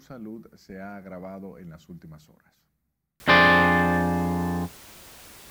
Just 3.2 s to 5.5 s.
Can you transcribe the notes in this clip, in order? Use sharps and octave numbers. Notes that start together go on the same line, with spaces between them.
F2 D4 G#4 C5 D5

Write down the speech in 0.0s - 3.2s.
salud se ha agravado en las últimas horas.